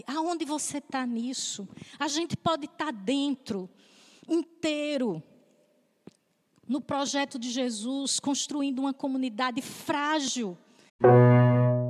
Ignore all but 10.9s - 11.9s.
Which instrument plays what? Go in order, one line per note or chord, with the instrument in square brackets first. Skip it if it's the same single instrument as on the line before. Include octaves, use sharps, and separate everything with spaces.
[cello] B2 [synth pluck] F#4 B4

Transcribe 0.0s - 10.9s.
Aonde você está nisso? A gente pode estar tá dentro, inteiro, no projeto de Jesus, construindo uma comunidade frágil,